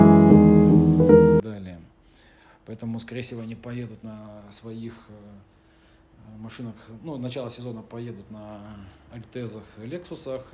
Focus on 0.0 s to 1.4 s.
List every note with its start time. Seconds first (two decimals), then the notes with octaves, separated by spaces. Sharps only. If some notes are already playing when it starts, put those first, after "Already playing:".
Already playing: F#2 E3 G#3 G#4
0.29 E2 D#3 G#3
0.69 E2 D#3 G#3
1.00 B4
1.09 E2 D#3 G#3 A#4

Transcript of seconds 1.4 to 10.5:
далее. Поэтому, скорее всего, они поедут на своих э, машинах, ну, начало сезона поедут на Альтезах Лексусах,